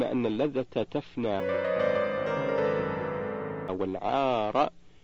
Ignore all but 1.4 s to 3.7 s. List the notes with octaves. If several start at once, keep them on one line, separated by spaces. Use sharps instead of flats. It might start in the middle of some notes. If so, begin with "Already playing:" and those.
Already playing: F#2 B4 C#5
F#3 C5 D5
C#5 D#5
G#1 C5 D5
G#1 C5 D5
G#1
A#4 C5
C#3
A#4
G#1 A4 B4
F#2
F#3
G#1
G#1